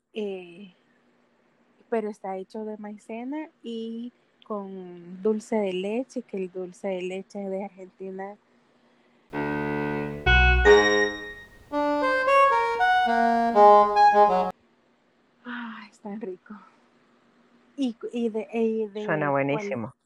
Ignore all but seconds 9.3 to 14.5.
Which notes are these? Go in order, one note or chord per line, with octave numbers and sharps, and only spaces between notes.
D2
B1 F#4
G#2 G#4 A#6
D4
C5
C#5
A#4
F#5
A#3
G#3
G#5
G#3
F#3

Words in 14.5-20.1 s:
ah, es tan rico. Y, y de, Suena buenísimo.